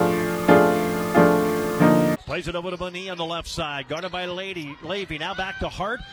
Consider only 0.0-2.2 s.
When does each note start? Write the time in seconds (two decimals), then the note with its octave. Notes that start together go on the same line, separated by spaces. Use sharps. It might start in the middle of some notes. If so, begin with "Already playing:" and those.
Already playing: F3 A3 D4 F4 G#4
0.48 F3 A3 D4 F4 G#4
1.14 F3 A3 D4 F4 G#4
1.79 D3 F3 A#3 D#4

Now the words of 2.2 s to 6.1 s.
Plays it over to Bonnie on the left side. Guarded by Lady Levy. Now back to Hart.